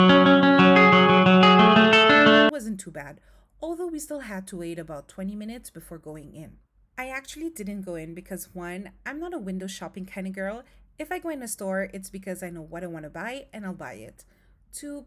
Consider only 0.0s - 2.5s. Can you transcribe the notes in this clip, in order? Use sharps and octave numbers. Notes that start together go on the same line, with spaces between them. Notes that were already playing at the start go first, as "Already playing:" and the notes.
Already playing: F#3
C#4
C#4
C#4
F#3
G#4
F#3
F#3
F#3
G#4
A3
A3
A4
D4
A3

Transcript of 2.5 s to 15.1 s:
wasn't too bad, although we still had to wait about 20 minutes before going in. I actually didn't go in because one, I'm not a window shopping kind of girl. If I go in a store, it's because I know what I want to buy and I'll buy it. Two,